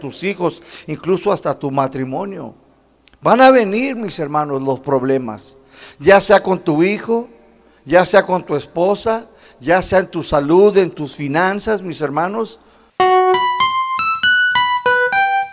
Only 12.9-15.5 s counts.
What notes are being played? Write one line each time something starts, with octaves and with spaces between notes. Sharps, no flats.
F#4
B5
C6
E6
F#6
B5
B4
G5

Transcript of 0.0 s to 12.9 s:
tus hijos, incluso hasta tu matrimonio. Van a venir, mis hermanos, los problemas, ya sea con tu hijo, ya sea con tu esposa, ya sea en tu salud, en tus finanzas, mis hermanos.